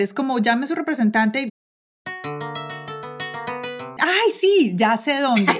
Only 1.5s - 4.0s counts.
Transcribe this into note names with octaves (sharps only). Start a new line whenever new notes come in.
F#4
D3
A#3
E5
F#4
A4
B3
F#4
A#3
B3
B4
C3